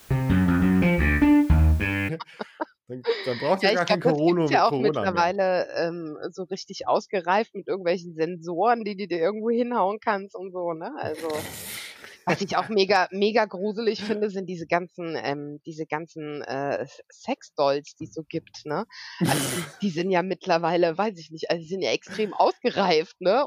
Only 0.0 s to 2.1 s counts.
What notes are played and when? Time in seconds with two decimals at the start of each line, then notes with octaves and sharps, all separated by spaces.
0.10 C3
0.29 F#2
0.48 F2
0.62 F#2
0.82 F3
0.98 D2
1.22 D4
1.49 D#2
1.80 G2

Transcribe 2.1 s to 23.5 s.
dann, dann braucht ihr Ja, gar kein glaube, das Corona, gibt's ja auch Corona mittlerweile ähm, so richtig ausgereift mit irgendwelchen Sensoren, die du dir irgendwo hinhauen kannst und so, ne? Also, Was ich auch mega, mega gruselig finde, sind diese ganzen, ähm, diese ganzen äh, Sexdolls, die es so gibt, ne? Also die, sind ja mittlerweile, weiß ich nicht, also die sind ja extrem ausgereift, ne?